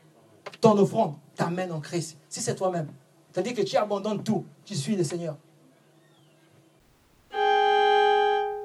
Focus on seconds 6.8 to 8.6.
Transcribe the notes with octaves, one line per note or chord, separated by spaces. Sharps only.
G#4 G5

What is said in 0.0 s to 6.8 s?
ton offrande t'amène en Christ. Si c'est toi-même, c'est-à-dire que tu abandonnes tout, tu suis le Seigneur.